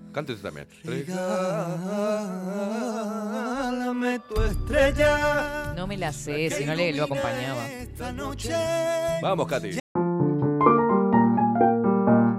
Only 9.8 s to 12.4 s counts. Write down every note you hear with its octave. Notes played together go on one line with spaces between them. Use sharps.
F3
D3
D3
C6
A#3 D6
A#5
G3 C6
A#2 A#5
A#2 G#5
F5
A#3 G5
G3
A#2 D#5